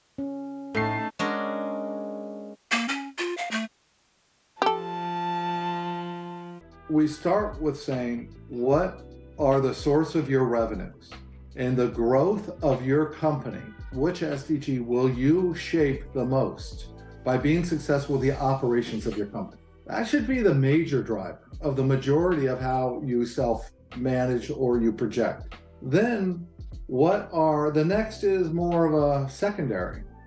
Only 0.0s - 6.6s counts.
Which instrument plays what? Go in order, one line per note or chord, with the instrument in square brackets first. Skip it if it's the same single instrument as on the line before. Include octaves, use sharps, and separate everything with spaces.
[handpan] C#4
[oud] A2 [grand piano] A3 C7 [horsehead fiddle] D#4 A5
[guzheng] G#3 C#4 D4 F#4 A#4
[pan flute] A#3
C#4
F4
F5
A3
[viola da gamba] F3 [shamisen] G4 A4 [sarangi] A5